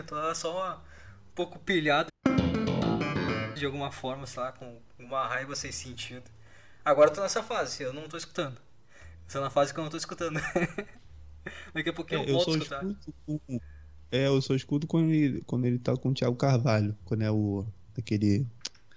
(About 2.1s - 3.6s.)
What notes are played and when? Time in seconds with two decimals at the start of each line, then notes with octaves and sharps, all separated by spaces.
2.26 C4
2.38 E2
2.54 A3
2.67 F1
2.82 A1
3.01 D3
3.15 F2
3.28 A2